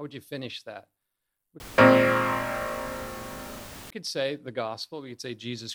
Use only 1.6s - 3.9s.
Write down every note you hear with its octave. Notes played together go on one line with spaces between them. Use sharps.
G#1 A#2 C4